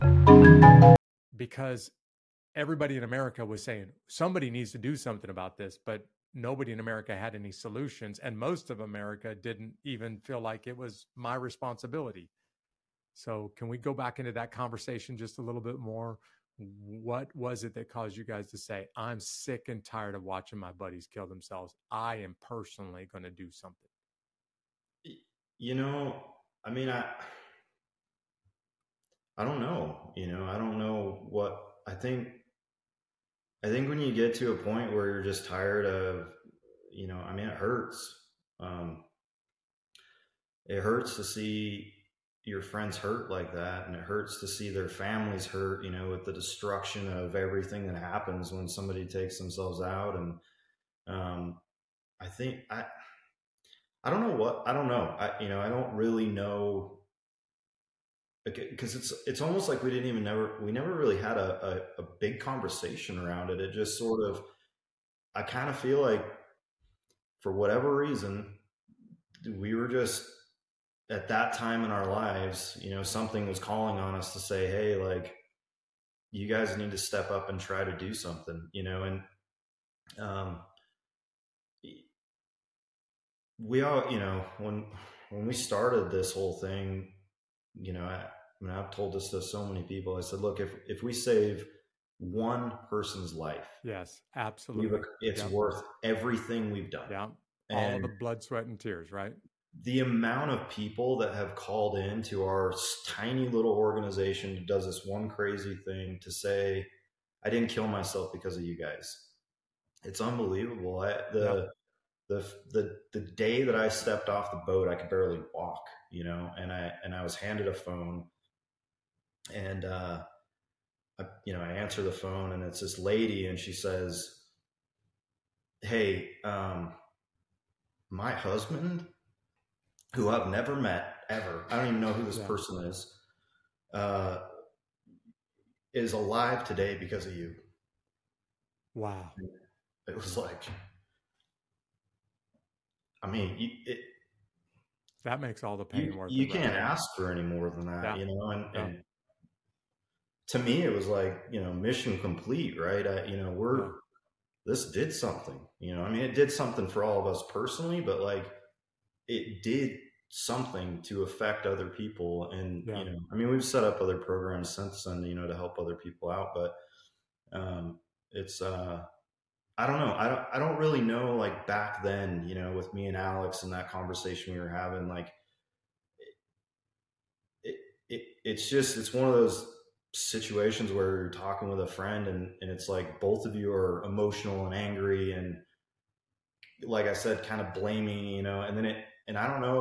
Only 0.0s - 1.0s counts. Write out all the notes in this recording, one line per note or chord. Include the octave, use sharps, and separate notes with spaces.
F2 C#3
F#3 C4 D4 G#4 D#5 B5
F2 D#3 E3 G#6
B2 D3 F3 G#5 B5 A6
B4 F5 G#5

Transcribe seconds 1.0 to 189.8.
Because everybody in America was saying, somebody needs to do something about this, but nobody in America had any solutions. And most of America didn't even feel like it was my responsibility. So, can we go back into that conversation just a little bit more? What was it that caused you guys to say i'm sick and tired of watching my buddies kill themselves. I am personally going to do something you know i mean i i don't know you know i don't know what i think i think when you get to a point where you're just tired of you know i mean it hurts um it hurts to see your friends hurt like that and it hurts to see their families hurt you know with the destruction of everything that happens when somebody takes themselves out. And um, i think i i don't know what i don't know. I you know i don't really know. Because it's it's almost like we didn't even never we never really had a, a, a big conversation around it. It just sort of i kind of feel like for whatever reason we were just at that time in our lives, you know, something was calling on us to say, Hey, like you guys need to step up and try to do something, you know, and, um, we all, you know, when, when we started this whole thing, you know, I, I mean, I've told this to so many people. I said, look, if, if we save one person's life, yes, absolutely. It's worth everything we've done. Yeah. all the blood, sweat, and tears, right? The amount of people that have called in to our tiny little organization that does this one crazy thing to say, I didn't kill myself because of you guys. It's unbelievable. I, the, the, the, the day that I stepped off the boat, I could barely walk, you know, and I, and I was handed a phone and, uh, I, you know, I answer the phone and it's this lady and she says, Hey, um, my husband, who I've never met ever, I don't even know who this yeah. person is, uh, is alive today because of you. Wow. It was like, I mean, it, that makes all the pain you, worth You can't ask for any more than that, yeah. you know, and, yeah. and, to me, it was like, you know, mission complete, right? I, you know, we're, this did something, you know, I mean, it did something for all of us personally, but like it did something to affect other people. And, yeah. you know, I mean, we've set up other programs since then, you know, to help other people out, but, um, it's, uh, I don't know. I don't, I don't really know like back then, you know, with me and Alex and that conversation we were having, like it, it, it it's just, it's one of those situations where you're talking with a friend and, and it's like both of you are emotional and angry and like I said, kind of blaming, you know, and then it, and I don't know